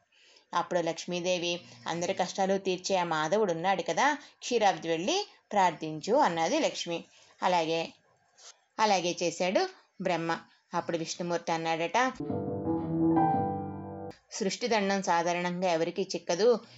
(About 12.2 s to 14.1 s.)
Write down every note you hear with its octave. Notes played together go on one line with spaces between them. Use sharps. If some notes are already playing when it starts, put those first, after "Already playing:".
Already playing: D3
G2
G2
E2
E3
E2
A5
D3 G5 B5
G2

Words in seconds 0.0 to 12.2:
అప్పుడు లక్ష్మీదేవి అందరి కష్టాలు తీర్చే ఆ మాధవుడు ఉన్నాడు కదా క్షీరాబ్ది వెళ్ళి ప్రార్థించు అన్నది లక్ష్మి. అలాగే అలాగే చేశాడు బ్రహ్మ. అప్పుడు విష్ణుమూర్తి అన్నాడట